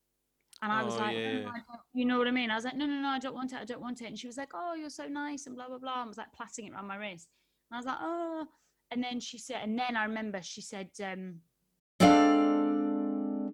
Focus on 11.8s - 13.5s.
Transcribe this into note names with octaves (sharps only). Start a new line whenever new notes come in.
G#3 C4 D4 A4 D5 F5